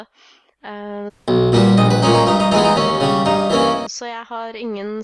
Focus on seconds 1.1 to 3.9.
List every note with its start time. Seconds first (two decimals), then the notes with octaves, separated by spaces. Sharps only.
1.28 B1
1.52 A#2 G3 B3
1.77 A#1 D#5
1.90 B4
2.02 A#2 G#3 C#4 D#4
2.14 D#4
2.26 G2 D#4
2.40 D#4
2.51 E3 G#3 B3 D#4
2.64 D#4
2.76 D#2 C#4
3.00 C#3 G3
3.25 G2 D#4
3.50 E3 A#3 C#4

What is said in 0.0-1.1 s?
det. Uh,